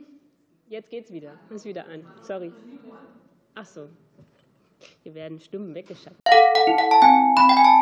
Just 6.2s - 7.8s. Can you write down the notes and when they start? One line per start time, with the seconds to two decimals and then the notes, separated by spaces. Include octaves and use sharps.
6.26 F5
6.32 A4 F#5
6.55 F#5
6.67 E4
6.78 F#5
6.91 A5
7.02 C4 G#5
7.37 C4 B5
7.49 G5
7.57 G#5
7.65 A5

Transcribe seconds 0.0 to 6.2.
Jetzt geht's wieder. Ist wieder an. Sorry. Ach so. Hier werden Stimmen weggeschafft.